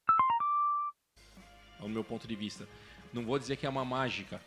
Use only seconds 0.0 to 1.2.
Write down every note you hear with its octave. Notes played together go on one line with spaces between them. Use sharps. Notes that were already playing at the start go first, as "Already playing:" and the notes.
E6
C6
A#5
D6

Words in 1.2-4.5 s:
ao meu ponto de vista. Não vou dizer que é uma mágica.